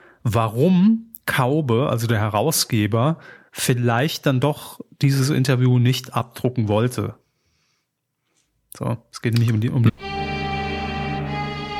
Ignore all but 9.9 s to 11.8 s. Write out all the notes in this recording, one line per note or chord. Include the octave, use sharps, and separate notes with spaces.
D#2 D3 G#3 G4
G#4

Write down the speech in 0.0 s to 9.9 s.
warum Kaube, also der Herausgeber, vielleicht dann doch dieses Interview nicht abdrucken wollte. So, es geht nämlich um, die, um hm.